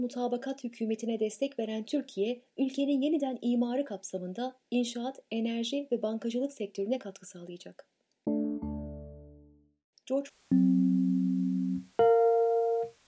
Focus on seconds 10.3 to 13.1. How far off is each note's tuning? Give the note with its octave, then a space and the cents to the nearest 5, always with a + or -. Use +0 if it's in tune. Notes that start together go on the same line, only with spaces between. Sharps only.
F#3 +0 C4 +0
A#4 -25 F5 +0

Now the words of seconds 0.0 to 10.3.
mutabakat hükümetine destek veren Türkiye, ülkenin yeniden imarı kapsamında inşaat, enerji ve bankacılık sektörüne katkı sağlayacak. George